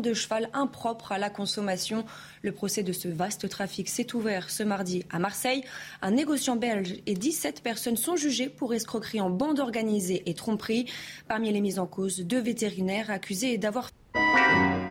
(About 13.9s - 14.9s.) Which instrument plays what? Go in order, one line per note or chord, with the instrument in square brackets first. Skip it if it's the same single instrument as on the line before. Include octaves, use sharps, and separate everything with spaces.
[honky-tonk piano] C#2 D#4 F#5 [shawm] B5
[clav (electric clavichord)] A#3 F#4 G4 [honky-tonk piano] C4 D6
[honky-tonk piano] F#2 D#3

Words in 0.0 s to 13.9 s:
de cheval impropre à la consommation. Le procès de ce vaste trafic s'est ouvert ce mardi à Marseille. Un négociant belge et 17 personnes sont jugées pour escroquerie en bande organisée et tromperie. Parmi les mises en cause, deux vétérinaires accusés d'avoir